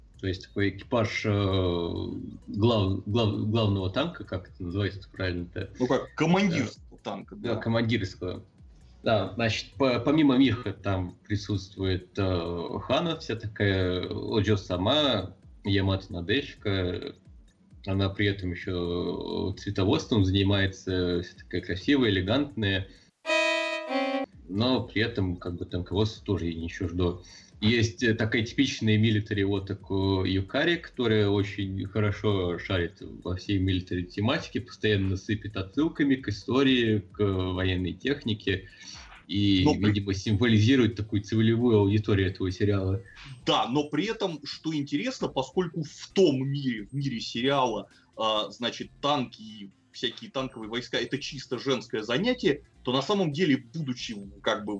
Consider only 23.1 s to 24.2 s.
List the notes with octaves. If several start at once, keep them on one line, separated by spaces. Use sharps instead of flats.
E4 D#5
C4 C#4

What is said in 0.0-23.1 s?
то есть такой экипаж э, глав, глав, главного танка, как это называется правильно-то? Ну как, командирского танка. Да, да командирского. Да, значит, по, помимо Миха там присутствует э, Хана, вся такая Оджо сама, Ямат Надешка, она при этом еще цветоводством занимается, вся такая красивая, элегантная,